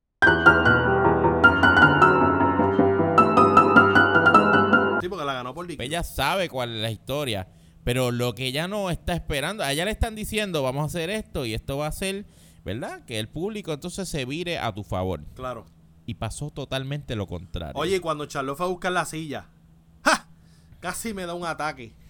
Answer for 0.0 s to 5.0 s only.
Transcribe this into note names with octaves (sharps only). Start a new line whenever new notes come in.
G6
E2 F#6
E2 F6
B2 F#6
G3
E2
E2
F#2 F6
F#2 F#6
F#6
D3 F6
F#3 E6
F#2
F#2
G2
G2
E3
A3 E6
G2 D#6
G2 E6
G2 F6
G2 F#6
E3 F6
F6
G#3 E6
G2 F#6
G2 F6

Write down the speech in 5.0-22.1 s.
Sí, porque la ganó por Ella sabe cuál es la historia. Pero lo que ella no está esperando, a ella le están diciendo, vamos a hacer esto y esto va a ser, ¿verdad? Que el público entonces se vire a tu favor. Claro. Y pasó totalmente lo contrario. Oye, cuando Charlotte fue a buscar la silla, ¡ja! Casi me da un ataque.